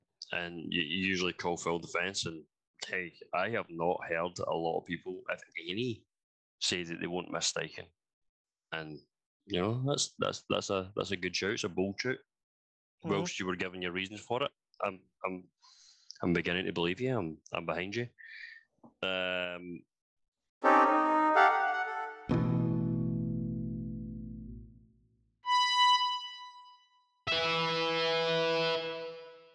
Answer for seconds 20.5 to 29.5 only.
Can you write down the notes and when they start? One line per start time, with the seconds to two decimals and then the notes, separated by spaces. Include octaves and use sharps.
20.64 C4 C#4 D#4 G4 A4
20.85 D#4
21.36 G4 A4 F5 F#5
21.51 F#5
21.73 F#5
21.86 A4
22.29 A1 B2 D3 E3
25.45 B5
27.28 B4 E5